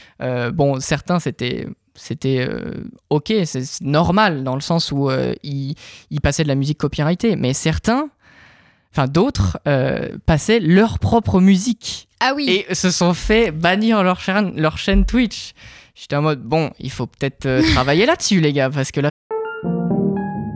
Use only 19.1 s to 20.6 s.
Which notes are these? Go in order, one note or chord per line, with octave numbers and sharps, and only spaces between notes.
A4
F6
D#2 F3 A#3
A#2 D#3 G3
D#2 G#5
D2 G#2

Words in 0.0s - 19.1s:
Bon, certains c'était c'était euh, ok, c'est normal dans le sens où euh, ils, ils passaient de la musique copyrightée, mais certains, enfin d'autres, euh, passaient leur propre musique Ah oui. et se sont fait bannir leur chaîne, leur chaîne Twitch. J'étais en mode, bon, il faut peut-être euh, travailler là-dessus, les gars, parce que là,